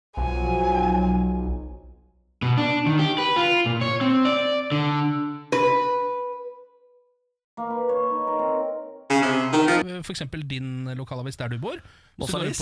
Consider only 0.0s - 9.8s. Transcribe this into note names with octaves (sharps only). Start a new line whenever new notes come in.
B1 F3 F#3 G#5
B2
D4
D#3
G4
B4
F4
A#2
C#5
C4
D5
D3
B4
A#3
B4
C#5
D#4
A#4
C4
C#3
C3
D#3
F3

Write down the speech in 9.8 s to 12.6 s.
F.eks. din lokalavis der du bor. Så du Mossavis?